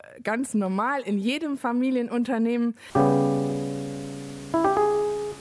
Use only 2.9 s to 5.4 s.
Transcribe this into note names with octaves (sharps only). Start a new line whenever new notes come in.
C#3 G3 B3 G4
E4
G4
G#4